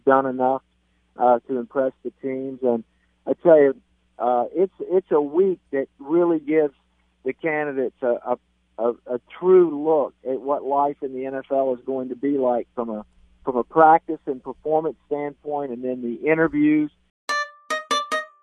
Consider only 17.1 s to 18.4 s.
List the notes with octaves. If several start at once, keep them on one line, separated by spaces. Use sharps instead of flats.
D5
D#5
D5
D#5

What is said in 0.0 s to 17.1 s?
done enough uh, to impress the teams. And I tell you, uh, it's it's a week that really gives the candidates a, a, a, true look at what life in the NFL is going to be like from a from a practice and performance standpoint, and then the interviews.